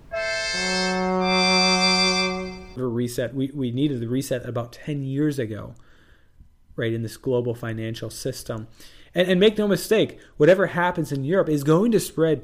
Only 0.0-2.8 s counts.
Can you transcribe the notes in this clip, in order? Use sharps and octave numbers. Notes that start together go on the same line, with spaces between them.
A4 C5 E5
F#3
C5 D6